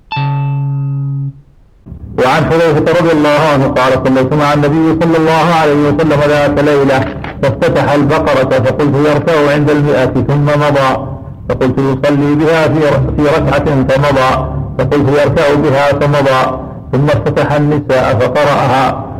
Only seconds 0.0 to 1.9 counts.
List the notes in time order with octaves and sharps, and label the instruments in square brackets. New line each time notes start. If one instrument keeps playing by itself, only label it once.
[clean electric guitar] C#3 A5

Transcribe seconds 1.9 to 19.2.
وعن حذيفة رضي الله عنه قال صليت مع النبي صلى الله عليه وسلم ذات ليلة فافتتح البقرة فقلت يركع عند المئة ثم مضى. فقلت يصلي بها في ركعة فمضى. فقلت يركع بها فمضى. ثم افتتح النساء فقرأها.